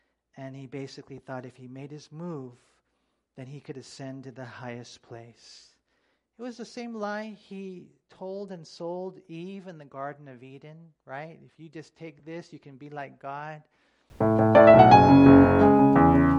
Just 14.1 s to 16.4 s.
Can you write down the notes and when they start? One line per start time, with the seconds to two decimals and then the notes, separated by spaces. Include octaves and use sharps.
14.20 A2
14.39 A2
14.55 A2 D5
14.67 E5
14.73 B1
14.79 F#5
14.91 F#1 G#5
15.09 C#3
15.26 F#1
15.44 C#3
15.61 G#3
15.79 C#3
15.96 E2
16.13 C#3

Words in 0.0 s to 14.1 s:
And he basically thought if he made his move, then he could ascend to the highest place. It was the same lie he told and sold Eve in the Garden of Eden, right? If you just take this, you can be like God.